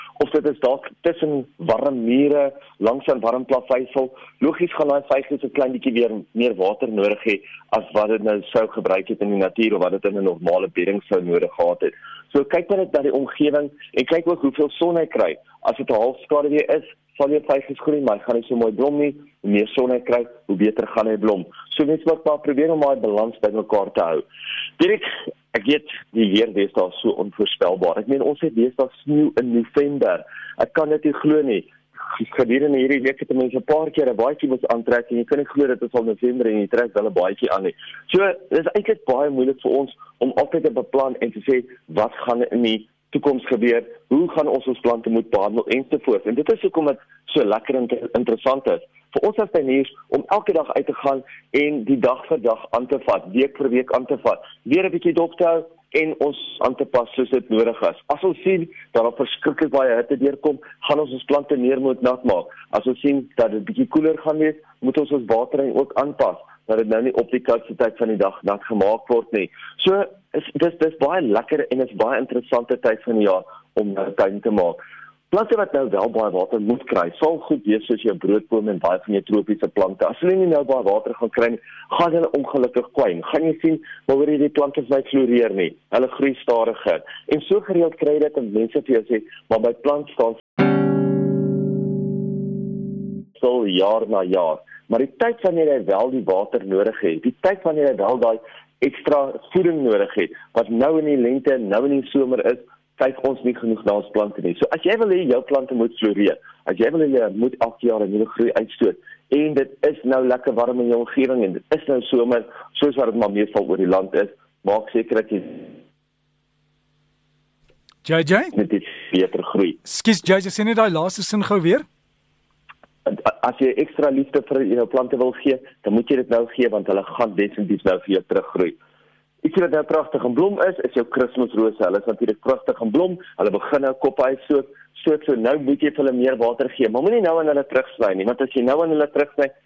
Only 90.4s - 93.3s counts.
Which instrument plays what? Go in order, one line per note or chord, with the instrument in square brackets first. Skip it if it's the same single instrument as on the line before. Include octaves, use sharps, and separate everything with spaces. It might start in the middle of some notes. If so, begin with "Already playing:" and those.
[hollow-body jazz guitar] D2 B2 G3 C#4